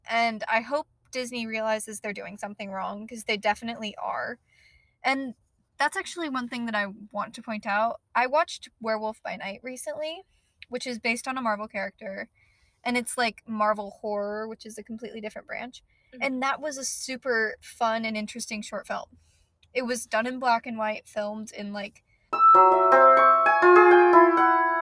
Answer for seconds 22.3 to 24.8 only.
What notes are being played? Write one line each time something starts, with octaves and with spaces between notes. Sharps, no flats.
E6
F#3
E5
C4
C#6
G#5
F4
G#4
G5
E4
F#5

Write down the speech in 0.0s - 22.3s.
And I hope Disney realizes they're doing something wrong because they definitely are. And that's actually one thing that I want to point out. I watched Werewolf by Night recently, which is based on a Marvel character. And it's like Marvel horror, which is a completely different branch. Mhm. And that was a super fun and interesting short film. It was done in black and white, filmed in like